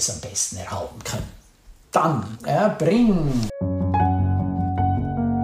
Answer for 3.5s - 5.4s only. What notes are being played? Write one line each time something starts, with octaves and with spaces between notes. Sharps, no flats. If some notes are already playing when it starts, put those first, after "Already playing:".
Already playing: C#5
F#2
F#2
G#5
F#2 F#5
F#1
F#2
F#2
F#1 F#5
F#1
A#3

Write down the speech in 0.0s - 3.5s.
es am besten erhalten können. Dann ja, bring